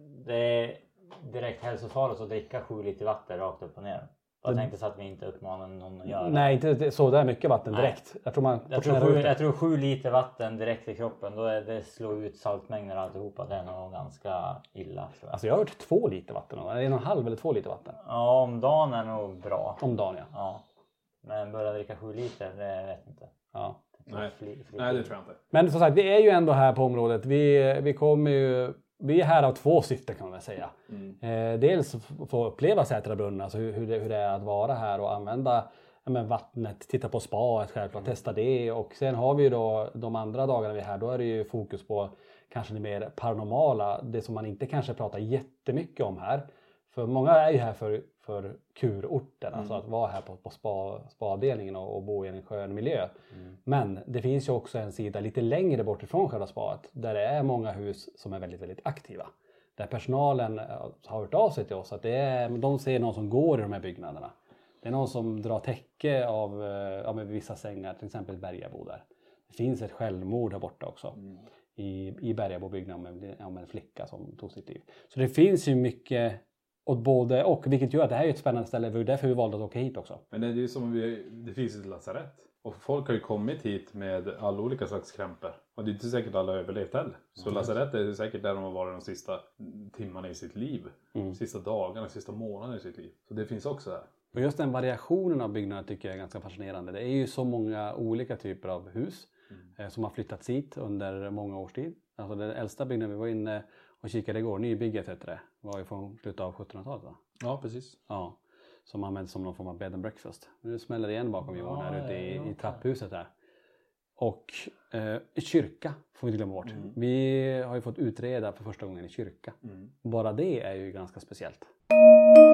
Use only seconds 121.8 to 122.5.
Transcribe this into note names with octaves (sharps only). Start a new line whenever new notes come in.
A#3 D#5
D#4 D#5